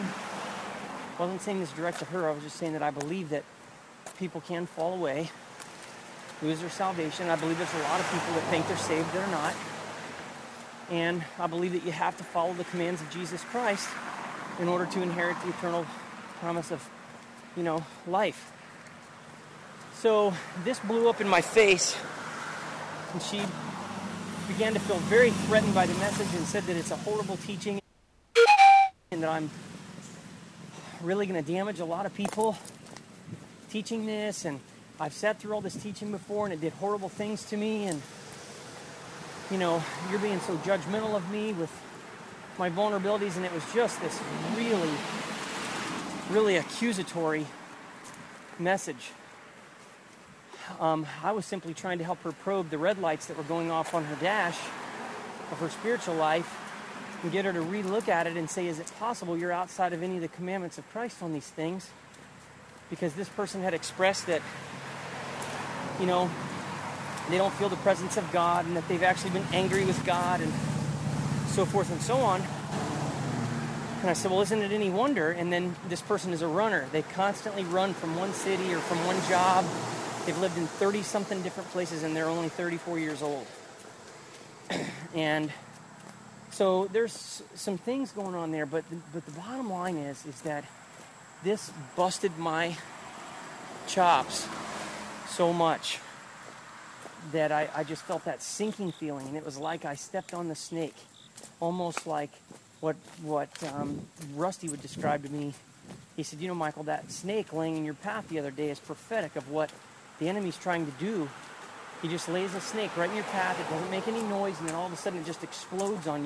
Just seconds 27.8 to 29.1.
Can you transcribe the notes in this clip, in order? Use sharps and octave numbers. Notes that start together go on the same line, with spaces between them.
A#4
G#5
G5